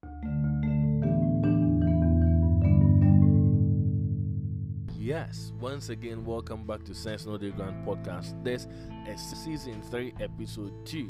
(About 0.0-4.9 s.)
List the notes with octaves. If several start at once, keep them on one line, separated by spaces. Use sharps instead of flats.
D2
D3 A3
D2
D3 A3
A2
E3 B3 D4 G4
A2
E3 B3 D4 G4
E2
E3
B3
E2
E3
B3
G2
D3 G3 B3 D4
G2
D3 G3 B3 D4
A2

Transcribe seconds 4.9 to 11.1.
Yes, once again, welcome back to Sense No Dey Grant podcast. This is season 3, episode 2.